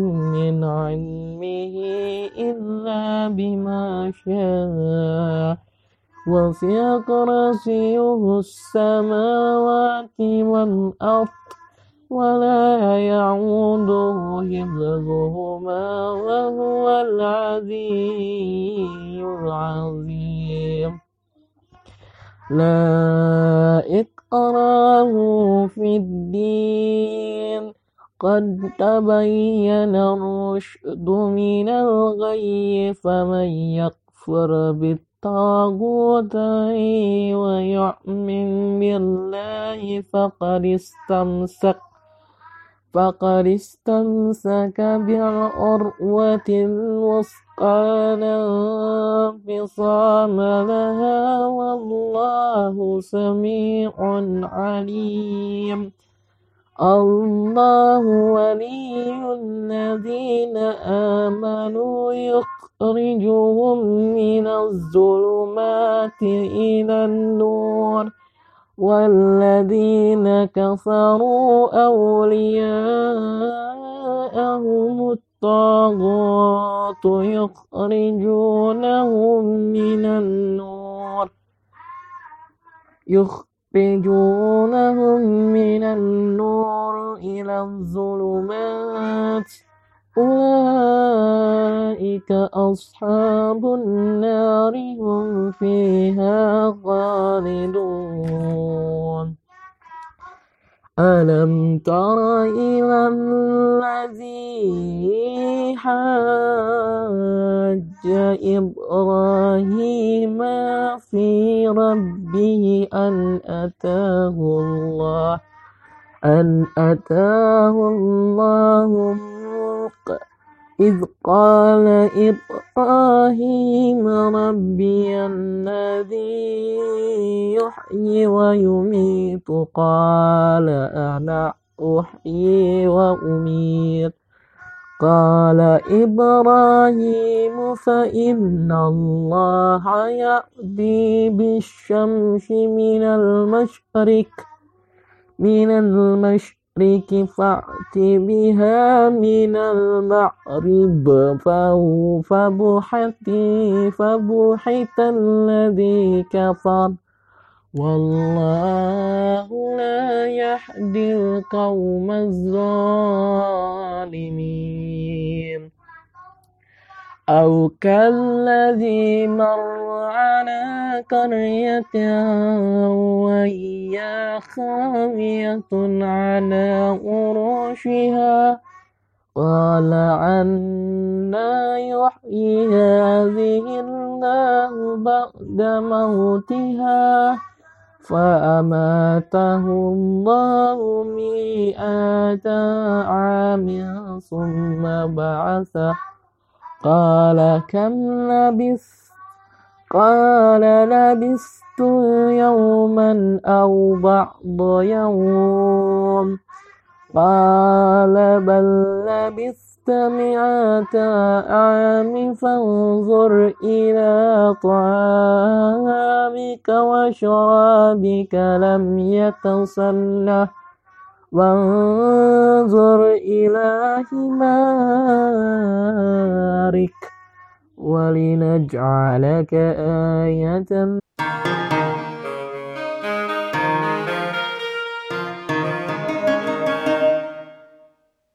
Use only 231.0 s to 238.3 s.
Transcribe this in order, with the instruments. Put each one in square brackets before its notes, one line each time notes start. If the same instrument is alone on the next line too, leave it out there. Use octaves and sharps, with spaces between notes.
[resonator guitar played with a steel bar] D#3 [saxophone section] A#3
[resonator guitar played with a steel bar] F3 [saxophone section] G#4
[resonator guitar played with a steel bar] D#3 [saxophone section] A#3
[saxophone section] A#3
C#3
C#3
D#4
G#3
D#4
[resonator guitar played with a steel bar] D#3 [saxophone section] F3
[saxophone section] G#3
F3
A#4
A#4
A#4
[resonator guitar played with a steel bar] F3 [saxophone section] F4
[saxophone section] F4
[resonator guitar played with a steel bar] D#3
[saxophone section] F3
[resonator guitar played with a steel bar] D#3 [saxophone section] G#3
[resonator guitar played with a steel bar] D#4
[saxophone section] G#3
[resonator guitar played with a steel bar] C#4
[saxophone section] D#3
[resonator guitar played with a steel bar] D#4
[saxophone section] D#3 [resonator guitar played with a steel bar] C#4
[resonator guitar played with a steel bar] D#4